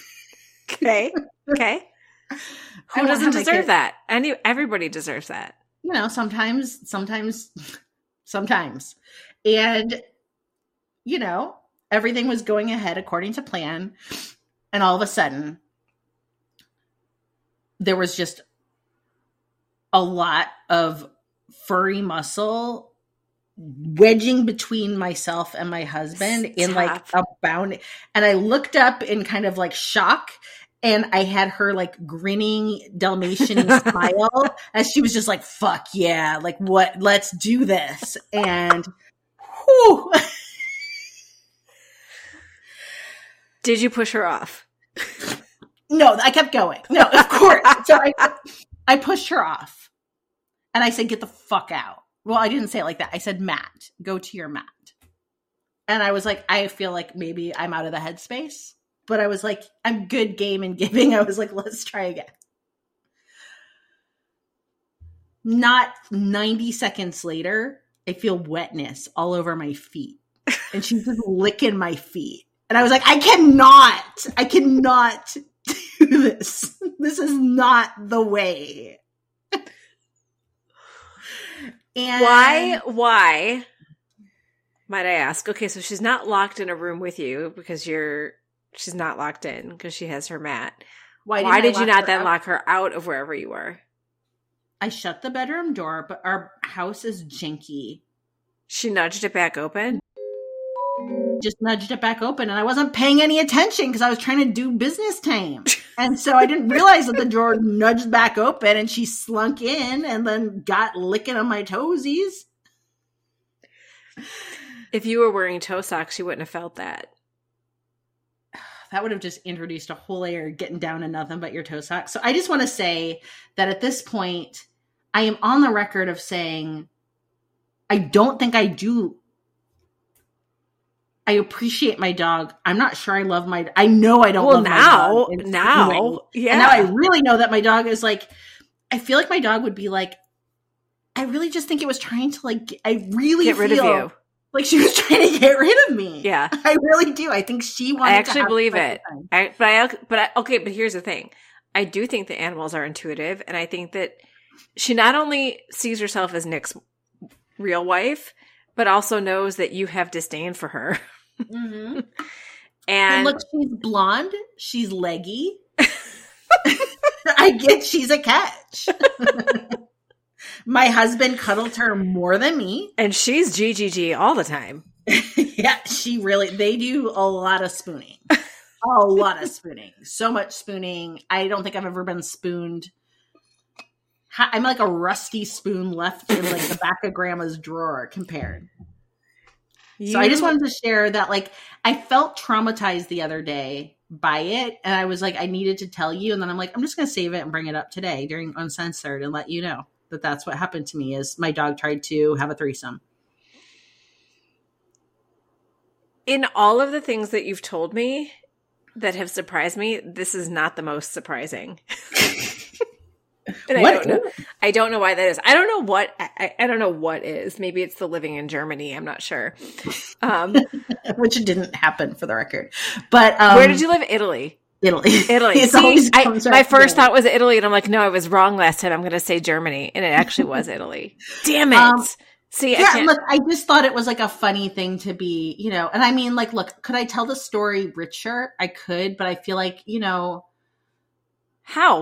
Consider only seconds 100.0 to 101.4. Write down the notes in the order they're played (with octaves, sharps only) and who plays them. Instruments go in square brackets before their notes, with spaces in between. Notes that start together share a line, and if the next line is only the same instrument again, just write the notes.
[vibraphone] G#4 C5
C5
C#5 B5
G#3 B3 A#4
A#3 G4 A#4 C5 C#5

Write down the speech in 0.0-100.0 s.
Okay. Okay. Who doesn't deserve that? Any everybody deserves that. You know, sometimes, sometimes, sometimes. And you know, everything was going ahead according to plan. And all of a sudden, there was just a lot of furry muscle wedging between myself and my husband in like a bound and i looked up in kind of like shock and i had her like grinning dalmatian smile as she was just like fuck yeah like what let's do this. And whew, Did you push her off? no i kept going. No of course. So I, I pushed her off. And i said get the fuck out. Well i didn't say it like that. I said matt go to your mat. And i was like i feel like maybe i'm out of the headspace but i was like i'm good game and giving i was like let's try again not 90 seconds later i feel wetness all over my feet and she's just licking my feet and i was like i cannot i cannot do this this is not the way And Why? Why? Might I ask? Okay, so she's not locked in a room with you because you're. She's not locked in because she has her mat. Why, didn't did you not then out? lock her out of wherever you were? I shut the bedroom door, but our house is janky. She nudged it back open.